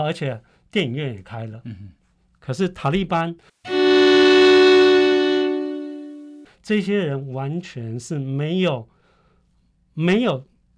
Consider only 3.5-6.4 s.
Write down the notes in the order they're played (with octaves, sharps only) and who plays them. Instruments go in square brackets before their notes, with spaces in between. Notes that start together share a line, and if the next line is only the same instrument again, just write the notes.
[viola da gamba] D4 F#4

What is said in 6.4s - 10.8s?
这些人完全是没有没有。